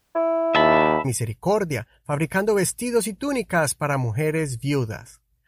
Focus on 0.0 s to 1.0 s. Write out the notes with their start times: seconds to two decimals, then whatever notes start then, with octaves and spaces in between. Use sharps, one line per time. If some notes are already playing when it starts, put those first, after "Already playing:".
0.15 E4
0.55 D#2 E5 A5 B5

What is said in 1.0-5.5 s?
misericordia, fabricando vestidos y túnicas para mujeres viudas.